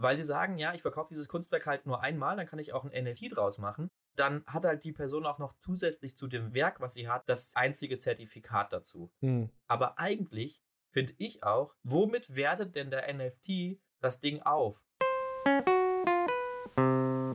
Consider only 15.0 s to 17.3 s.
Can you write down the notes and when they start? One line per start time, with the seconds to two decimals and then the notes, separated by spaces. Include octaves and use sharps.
15.01 C5
15.46 C#4
15.67 F#4
16.07 F4
16.28 B4
16.78 C3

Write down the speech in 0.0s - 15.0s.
Weil sie sagen, ja, ich verkaufe dieses Kunstwerk halt nur einmal, dann kann ich auch ein NFT draus machen. Dann hat halt die Person auch noch zusätzlich zu dem Werk, was sie hat, das einzige Zertifikat dazu. Mhm. Aber eigentlich finde ich auch, womit wertet denn der NFT das Ding auf?